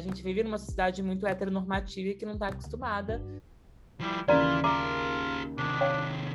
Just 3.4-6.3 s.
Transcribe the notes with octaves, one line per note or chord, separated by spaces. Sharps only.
F3 G3 E4
D#2 C#3 E3 F4 D5 A#5
F4 G#4 A#4 E5 A#5 D6
C3 D#3 D4
C#5 F5 G5